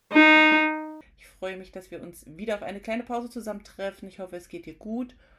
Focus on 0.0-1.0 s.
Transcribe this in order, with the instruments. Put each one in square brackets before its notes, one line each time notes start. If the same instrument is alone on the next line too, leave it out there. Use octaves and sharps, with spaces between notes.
[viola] D#4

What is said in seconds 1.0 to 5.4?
Ich freue mich, dass wir uns wieder auf eine kleine Pause zusammentreffen. Ich hoffe, es geht dir gut.